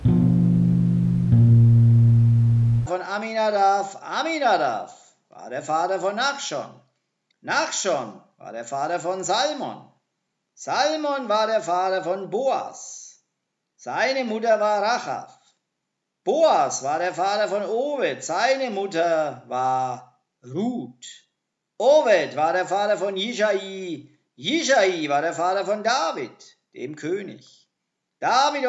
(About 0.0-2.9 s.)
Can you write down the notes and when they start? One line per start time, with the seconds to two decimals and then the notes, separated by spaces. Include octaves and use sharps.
0.05 B2 F3
1.32 A#2